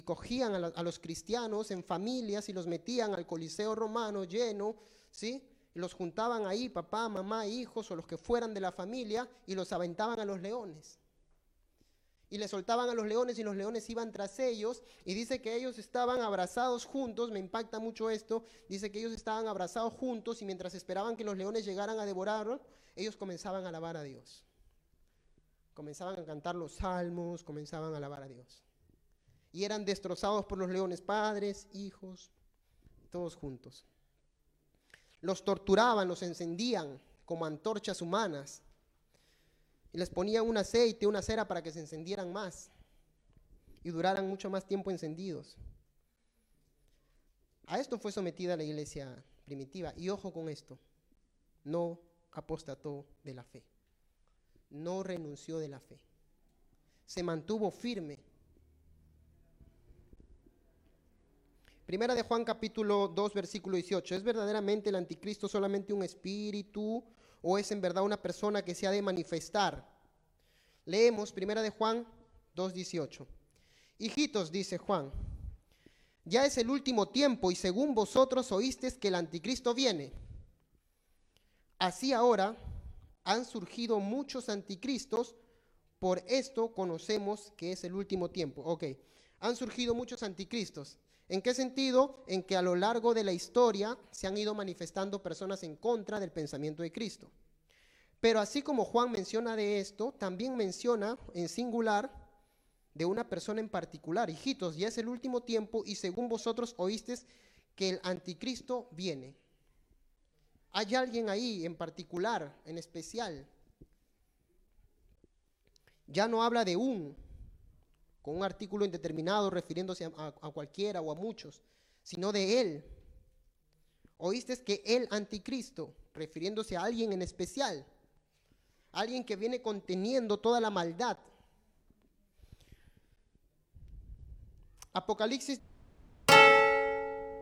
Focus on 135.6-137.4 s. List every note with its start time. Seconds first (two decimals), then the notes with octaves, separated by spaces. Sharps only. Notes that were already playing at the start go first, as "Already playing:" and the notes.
136.28 C#4 A4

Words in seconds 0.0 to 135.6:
cogían a, a, los cristianos en familias y los metían al Coliseo romano lleno, ¿sí? y los juntaban ahí, papá, mamá, hijos o los que fueran de la familia, y los aventaban a los leones. Y le soltaban a los leones y los leones iban tras ellos. Y dice que ellos estaban abrazados juntos, me impacta mucho esto, dice que ellos estaban abrazados juntos y mientras esperaban que los leones llegaran a devorarlos, ellos comenzaban a alabar a Dios. Comenzaban a cantar los salmos, comenzaban a alabar a Dios. Y eran destrozados por los leones, padres, hijos, todos juntos. Los torturaban, los encendían como antorchas humanas. Les ponían un aceite, una cera para que se encendieran más y duraran mucho más tiempo encendidos. A esto fue sometida la iglesia primitiva. Y ojo con esto, no apostató de la fe, no renunció de la fe, se mantuvo firme Primera de Juan capítulo 2 versículo 18. ¿Es verdaderamente el anticristo solamente un espíritu o es en verdad una persona que se ha de manifestar? Leemos Primera de Juan 2 18. Hijitos, dice Juan, ya es el último tiempo y según vosotros oísteis que el anticristo viene. Así ahora han surgido muchos anticristos, por esto conocemos que es el último tiempo. Ok, han surgido muchos anticristos. ¿En qué sentido? En que a lo largo de la historia se han ido manifestando personas en contra del pensamiento de Cristo. Pero así como Juan menciona de esto, también menciona en singular de una persona en particular. Hijitos, ya es el último tiempo y según vosotros oísteis que el anticristo viene. Hay alguien ahí en particular, en especial. Ya no habla de un, con un artículo indeterminado refiriéndose a, cualquiera o a muchos, sino de Él. Oíste que el anticristo, refiriéndose a alguien en especial, alguien que viene conteniendo toda la maldad. Apocalipsis